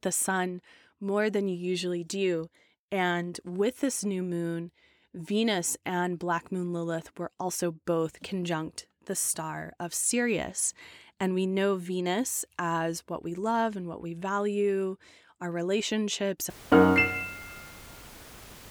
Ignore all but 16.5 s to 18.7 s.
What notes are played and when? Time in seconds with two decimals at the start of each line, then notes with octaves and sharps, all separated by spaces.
16.72 F#2 D#4 A#4 F#5 F6
16.96 C7 E7